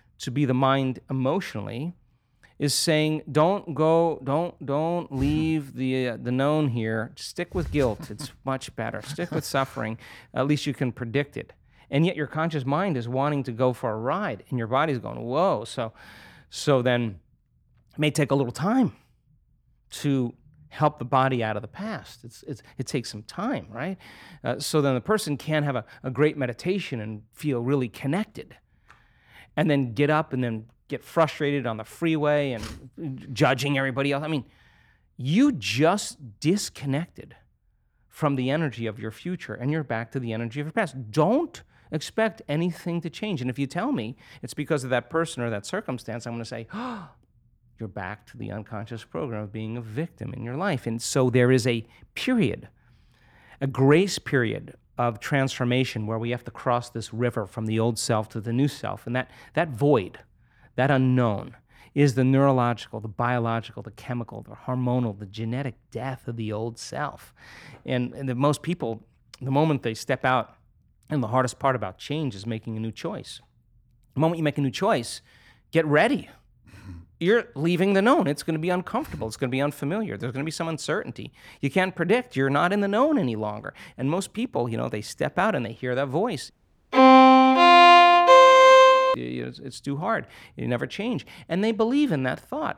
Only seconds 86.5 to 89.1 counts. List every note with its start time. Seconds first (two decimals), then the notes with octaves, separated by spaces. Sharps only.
86.93 C4
87.57 F4
88.28 C5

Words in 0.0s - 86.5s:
to be the mind emotionally is saying don't go don't don't leave the uh, the known here. Stick with guilt. It's much better. Stick with suffering. At least you can predict it. And yet your conscious mind is wanting to go for a ride and your body's going whoa. So so then it may take a little time to help the body out of the past. It's, it's it takes some time right? Uh, so then the person can have a, a great meditation and feel really connected and then get up and then get frustrated on the freeway and judging everybody else. I mean, you just disconnected from the energy of your future and you're back to the energy of your past. Don't expect anything to change. And if you tell me it's because of that person or that circumstance, I'm going to say, oh, you're back to the unconscious program of being a victim in your life. And so there is a period, a grace period of transformation where we have to cross this river from the old self to the new self. And that, that void, that unknown is the neurological, the biological, the chemical, the hormonal, the genetic death of the old self. And, and the most people, the moment they step out, and the hardest part about change is making a new choice. The moment you make a new choice, get ready you're leaving the known. It's going to be uncomfortable. It's going to be unfamiliar. There's going to be some uncertainty. You can't predict. You're not in the known any longer. And most people, you know, they step out and they hear that voice.